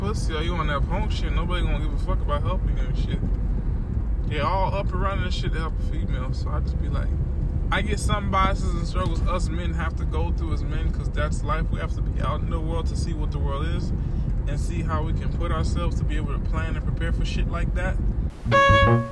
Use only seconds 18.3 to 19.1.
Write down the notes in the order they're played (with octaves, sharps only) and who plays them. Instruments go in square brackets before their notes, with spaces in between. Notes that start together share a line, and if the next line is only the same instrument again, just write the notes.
[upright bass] A#2
[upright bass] G#2 [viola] C#5
[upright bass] G#2
G#2
A#2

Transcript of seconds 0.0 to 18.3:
pussy or you on that punk shit, nobody gonna give a fuck about helping you and shit. They all up and running and shit to help a female. So I just be like, I get some biases and struggles us men have to go through as men because that's life. We have to be out in the world to see what the world is and see how we can put ourselves to be able to plan and prepare for shit like that.